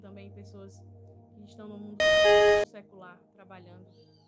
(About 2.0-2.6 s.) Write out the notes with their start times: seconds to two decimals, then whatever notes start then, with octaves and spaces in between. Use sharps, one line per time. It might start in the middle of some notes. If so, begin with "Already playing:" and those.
Already playing: D#5
2.24 G#4